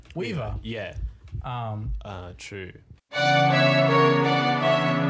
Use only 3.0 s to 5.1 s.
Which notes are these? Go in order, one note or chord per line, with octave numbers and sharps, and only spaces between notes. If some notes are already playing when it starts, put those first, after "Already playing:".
C#3 E3 B3 D4 D5 F#5
C#5 E5
A#4 C#5
D5 F#5
C#5 E5